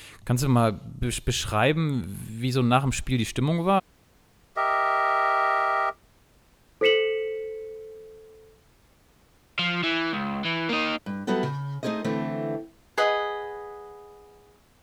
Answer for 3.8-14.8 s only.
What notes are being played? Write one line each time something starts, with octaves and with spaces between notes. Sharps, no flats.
G4 A#4 D#5 E5
A4 C5 B6 C#7 E7 F#7
F3
E3
C#2
E3
A#3 D#4
G2
F#3 G3 B3 E4 F#4 A4
C#3
A3 D#4 F4 G#4 C5 D#5
D3 E3 A3 C4
G#4 B4 D#5 F#5